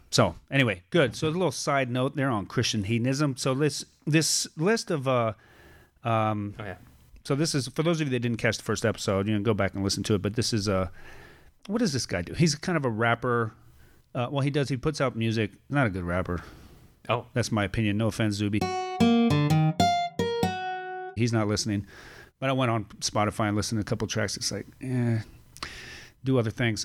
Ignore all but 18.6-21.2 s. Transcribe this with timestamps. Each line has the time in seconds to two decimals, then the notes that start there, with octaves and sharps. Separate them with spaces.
18.61 F#4
19.00 A#3
19.30 D3
19.50 D#3
19.80 F5
20.19 A#4
20.43 F#4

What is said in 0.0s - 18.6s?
So anyway, good. So a little side note there on Christian hedonism. So this this list of uh oh yeah so this is for those of you that didn't catch the first episode, you know, go back and listen to it. But this is a what does this guy do? He's kind of a rapper. Uh, well, he does. He puts out music. Not a good rapper. oh That's my opinion. No offense, Zuby.